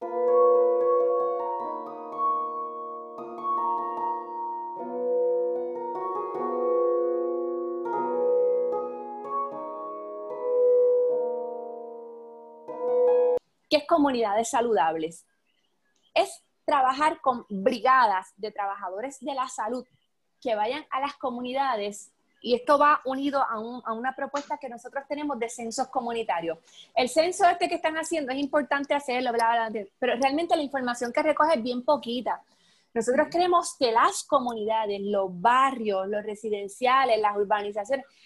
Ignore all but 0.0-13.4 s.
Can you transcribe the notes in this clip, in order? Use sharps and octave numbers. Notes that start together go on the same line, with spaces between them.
A#3 F4 B4
C#5
B4
C#5
F5
F#5
A#5
A#3 D#4 B5
D#6
C#6
A#3 F4 D#6
C#6
A#5
A#5
A#5
F#3 B3 F4
F#5
A#4
F#4
G#4
F3 B3 F4 F#4
A#4
F#3 B3 F4 G#4
G#4
C#5
G#3 D#4
B4
A#3 D#4
A#3 D#4 B4
F#5
G#5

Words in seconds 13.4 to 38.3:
que es comunidades saludables. Es trabajar con brigadas de trabajadores de la salud que vayan a las comunidades y esto va unido a, una propuesta que nosotros tenemos de censos comunitarios. El censo este que están haciendo es importante hacerlo, bla, bla, pero realmente la información que recoge es bien poquita. Nosotros creemos que las comunidades, los barrios, los residenciales, las urbanizaciones,